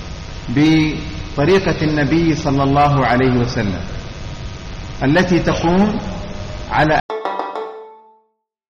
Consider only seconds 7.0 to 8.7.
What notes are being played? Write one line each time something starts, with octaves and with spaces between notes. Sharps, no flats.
A3
G3
G3
A3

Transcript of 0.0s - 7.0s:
بطريقة النبي صلى الله عليه وسلم التي تقوم على